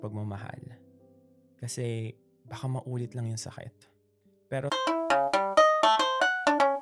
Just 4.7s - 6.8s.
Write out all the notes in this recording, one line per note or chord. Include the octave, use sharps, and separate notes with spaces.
C5
E4
C#3
G3
D#5
A3
C5
F#5
D4
C#4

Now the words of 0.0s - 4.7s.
pagmamahal. Kasi baka maulit lang yung sakit. Pero